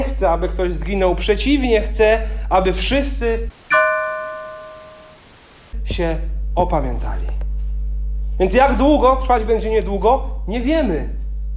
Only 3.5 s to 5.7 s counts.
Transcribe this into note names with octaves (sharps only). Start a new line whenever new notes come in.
D#5 C6 D6 F#6 A6 D7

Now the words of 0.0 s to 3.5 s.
chce, aby ktoś zginął, przeciwnie, chce, aby wszyscy